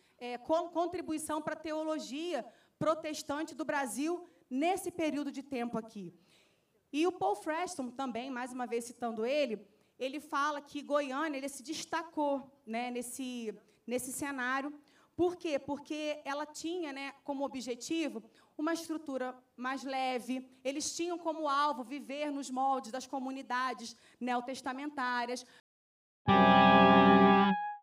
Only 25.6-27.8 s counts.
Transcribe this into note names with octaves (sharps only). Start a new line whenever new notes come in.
F#2 C3 G3 G4 G#5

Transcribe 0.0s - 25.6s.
é, contribuição para a teologia protestante do Brasil nesse período de tempo aqui. E o Paul Freston também, mais uma vez citando ele, ele fala que Goiânia ele se destacou né, nesse, nesse cenário. Por quê? Porque ela tinha né, como objetivo uma estrutura mais leve, eles tinham como alvo viver nos moldes das comunidades neotestamentárias,